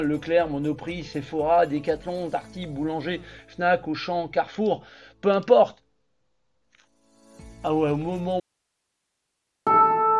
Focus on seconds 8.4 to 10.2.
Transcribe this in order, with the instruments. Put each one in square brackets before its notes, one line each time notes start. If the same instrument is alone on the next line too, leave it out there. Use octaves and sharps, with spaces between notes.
[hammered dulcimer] A4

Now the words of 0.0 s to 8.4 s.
Leclerc, Monoprix, Sephora, Decathlon, Darty, Boulanger, Fnac, Auchan, Carrefour, peu importe. Ah ouais, au moment